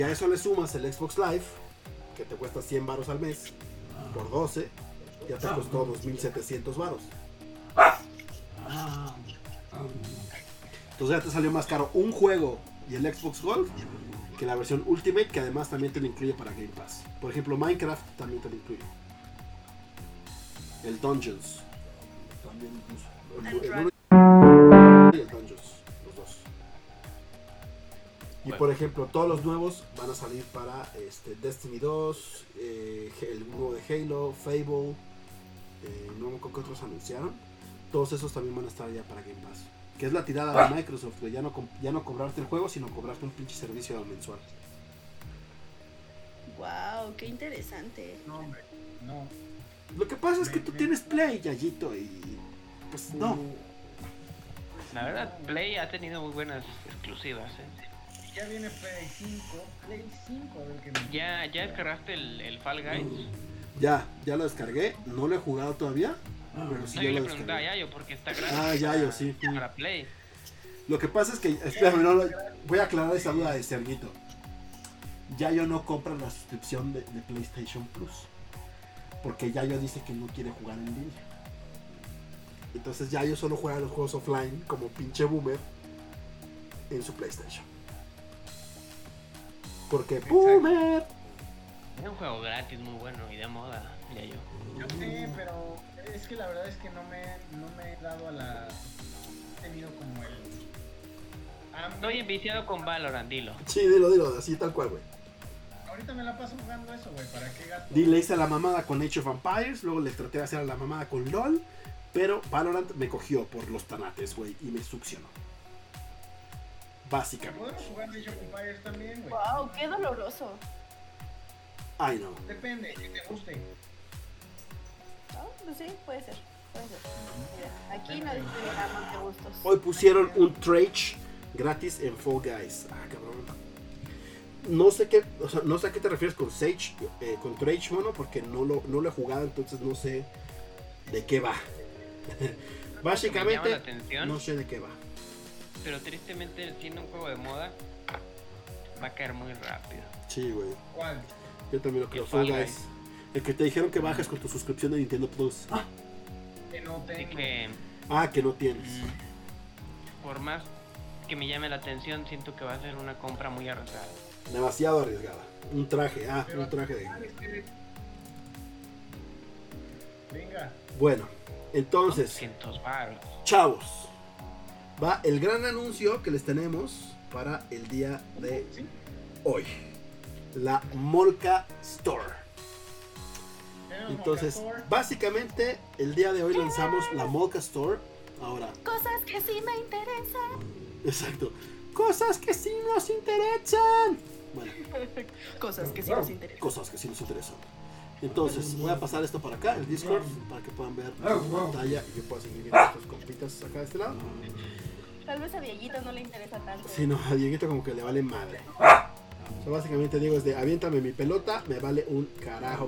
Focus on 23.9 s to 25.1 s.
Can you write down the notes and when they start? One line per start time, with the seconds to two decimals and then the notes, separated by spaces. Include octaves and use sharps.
24.11 F#3
24.42 D3
24.72 G3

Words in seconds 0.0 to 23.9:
a eso le sumas el Xbox Live, que te cuesta 100 varos al mes, por 12, ya te costó 2700 varos. Entonces ya te salió más caro un juego y el Xbox Gold que la versión Ultimate, que además también te lo incluye para Game Pass. Por ejemplo, Minecraft también te lo incluye. El Dungeons. También incluso. El, el uno